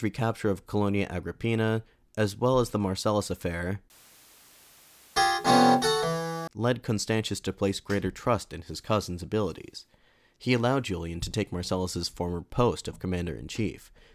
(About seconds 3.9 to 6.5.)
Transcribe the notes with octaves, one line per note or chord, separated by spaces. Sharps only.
F4 G4 G#4
F2 C3 F3 G3 B3 C#4
F#4 A4 F#5
E3